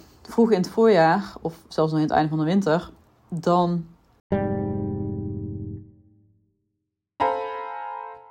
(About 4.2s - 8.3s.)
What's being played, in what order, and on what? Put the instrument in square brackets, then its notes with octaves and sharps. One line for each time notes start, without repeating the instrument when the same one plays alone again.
[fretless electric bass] F1 G#2 G3
[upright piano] A4 C5 F5 G#5 A#5 B5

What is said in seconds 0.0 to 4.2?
vroeg in het voorjaar, of zelfs nog in het einde van de winter, dan